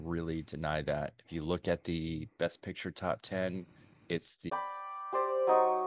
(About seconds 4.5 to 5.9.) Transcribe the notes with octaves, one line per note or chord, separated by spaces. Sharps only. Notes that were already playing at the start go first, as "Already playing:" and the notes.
D5 G5 B5
G4 C5 D5
F#3 D#4 C#6